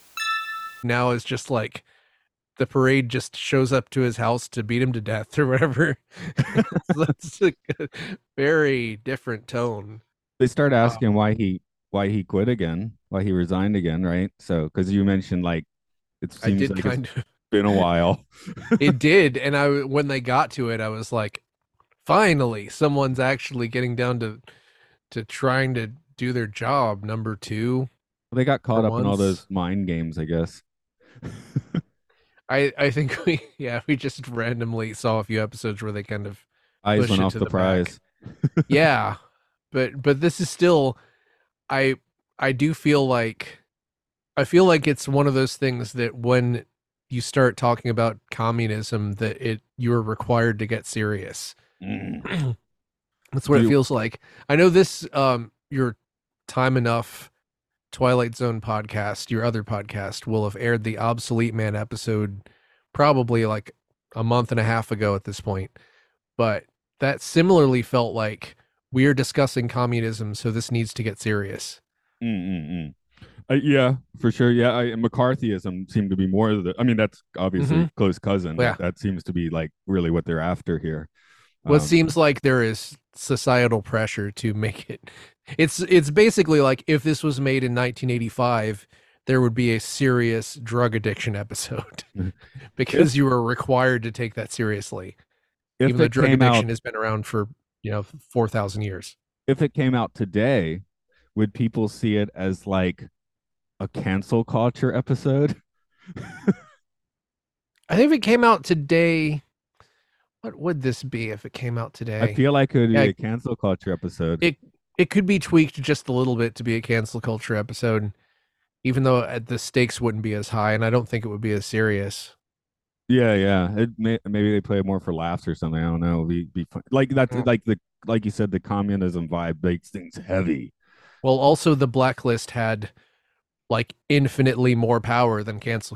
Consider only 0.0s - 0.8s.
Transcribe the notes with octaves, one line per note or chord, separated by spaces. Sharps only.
E6 A6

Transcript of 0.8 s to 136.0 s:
now is just like the parade just shows up to his house to beat him to death or whatever. so it's a very different tone. They start asking why he why he quit again, why he resigned again, right? So because you mentioned like it seems like kind it's of been a while. it did and i when they got to it i was like finally someone's actually getting down to to trying to do their job number two they got caught up in all those mind games, I guess. i i think we yeah we just randomly saw a few episodes where they kind of Eyes went off the, the prize. yeah but but this is still i i do feel like i feel like it's one of those things that when you start talking about communism that it you're required to get serious Mm. That's what Do it feels like. I know this um your time enough Twilight Zone podcast, your other podcast will have aired the obsolete man episode probably like a month and a half ago at this point. But that similarly felt like we are discussing communism, so this needs to get serious. Mm-mm-mm. Uh, yeah, for sure. Yeah, I, McCarthyism seemed to be more of the. I mean, that's obviously close cousin. Mm-hmm. Yeah. That, that seems to be like really what they're after here. What Um, seems like there is societal pressure to make it. It's it's basically like if this was made in 1985, there would be a serious drug addiction episode because you were required to take that seriously. if Even though drug addiction out, has been around for you know 4,000 years. if it came out today, would people see it as like a cancel culture episode? I think if it came out today, what would this be if it came out today? I feel like it would be Yeah. a cancel culture episode. It- it could be tweaked just a little bit to be a cancel culture episode, even though uh, the stakes wouldn't be as high, and I don't think it would be as serious. yeah, yeah. It may, maybe they play it more for laughs or something. I don't know. Be be fun. like that's Mm. like the like you said, the communism vibe makes things heavy. Well, also the blacklist had like infinitely more power than cancel